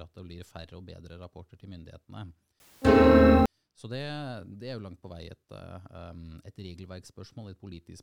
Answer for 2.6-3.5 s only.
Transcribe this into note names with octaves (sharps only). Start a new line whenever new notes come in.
D#2 D#3 A3 C4 C#4 G#4 E6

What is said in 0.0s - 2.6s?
at det blir færre og bedre rapporter til myndighetene.